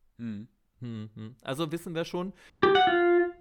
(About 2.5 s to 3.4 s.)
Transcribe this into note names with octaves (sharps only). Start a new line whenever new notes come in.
G4
F#5
F4